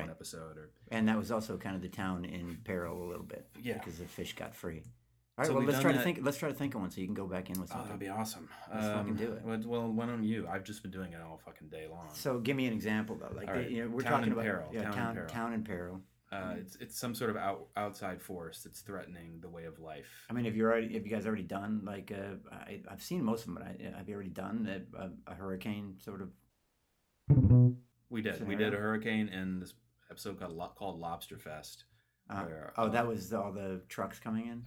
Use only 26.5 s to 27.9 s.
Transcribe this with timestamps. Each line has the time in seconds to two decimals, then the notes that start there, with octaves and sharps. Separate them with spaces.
27.30 D3
27.37 C3
27.43 G2
27.50 B2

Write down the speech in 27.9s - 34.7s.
We did. We did a hurricane in this episode called, Lo- called Lobster Fest. Uh, where, oh, that uh, was all the trucks coming in.